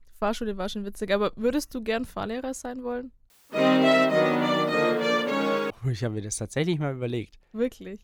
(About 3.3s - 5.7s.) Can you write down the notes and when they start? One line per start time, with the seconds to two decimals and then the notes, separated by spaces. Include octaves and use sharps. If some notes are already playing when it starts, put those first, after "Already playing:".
3.53 D#3 G3 C4 D#5
3.82 E5
4.11 D#3 F#3 B3 D4 D#5
4.41 D5
4.69 D3 F3 A#3 D#5
4.99 D5
5.27 D#3 G#3 C#4 C#5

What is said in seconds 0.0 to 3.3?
Fahrschule war schon witzig. Aber würdest du gern Fahrlehrer sein wollen?